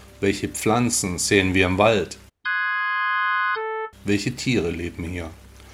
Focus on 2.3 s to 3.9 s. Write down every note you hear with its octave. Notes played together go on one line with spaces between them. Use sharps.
C6 D#6 F#6 G#6
A4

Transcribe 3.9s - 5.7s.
Welche Tiere leben hier?